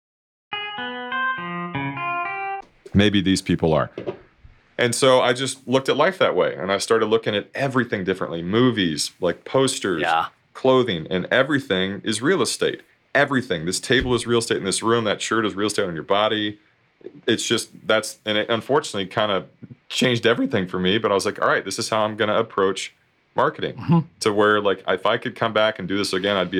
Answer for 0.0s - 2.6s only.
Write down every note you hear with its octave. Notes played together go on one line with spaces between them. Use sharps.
G#4
B3
C5
F3
C#3
F4
G4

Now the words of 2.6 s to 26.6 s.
maybe these people are. And so I just looked at life that way, and I started looking at everything differently. Movies, like posters, Yeah. clothing, and everything is real estate. Everything. This table is real estate in this room. That shirt is real estate on your body. It's just that's and it unfortunately kind of changed everything for me. But I was like, all right, this is how I'm going to approach marketing to where like if I could come back and do this again, I'd be